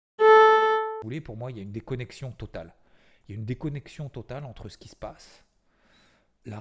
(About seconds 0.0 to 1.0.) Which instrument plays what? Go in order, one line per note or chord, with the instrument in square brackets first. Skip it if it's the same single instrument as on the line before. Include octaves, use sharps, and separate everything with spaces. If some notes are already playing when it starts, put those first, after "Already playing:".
[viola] A4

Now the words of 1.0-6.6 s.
voulez, pour moi, il y a une déconnexion totale. Il y a une déconnexion totale entre ce qui se passe, la